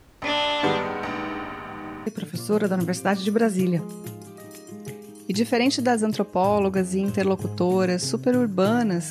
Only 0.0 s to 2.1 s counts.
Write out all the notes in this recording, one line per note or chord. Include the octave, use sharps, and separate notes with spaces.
A#1 D4
G#2 D#3 G3 B3
A#1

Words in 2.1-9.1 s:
e professora da Universidade de Brasília. E diferente das antropólogas e interlocutoras superurbanas